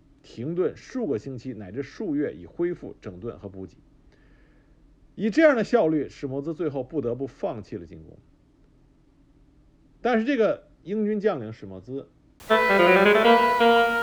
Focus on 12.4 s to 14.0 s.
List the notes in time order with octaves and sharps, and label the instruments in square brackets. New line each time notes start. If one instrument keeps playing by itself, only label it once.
[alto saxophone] A3 [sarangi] B4
[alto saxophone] G3
F3
F#3
G3
G#3
A3
[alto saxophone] A#3 [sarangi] B4
[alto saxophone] A#3 [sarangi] A#4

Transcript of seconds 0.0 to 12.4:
停顿数个星期乃至数月，以恢复整顿和补给。以这样的效率，史摩兹最后不得不放弃了进攻。但是，这个英军将领史摩兹